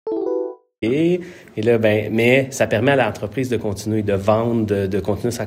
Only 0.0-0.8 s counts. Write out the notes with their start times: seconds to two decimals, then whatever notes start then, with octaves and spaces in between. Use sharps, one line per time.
0.07 A4
0.12 E4
0.17 G4
0.21 F#4
0.26 B4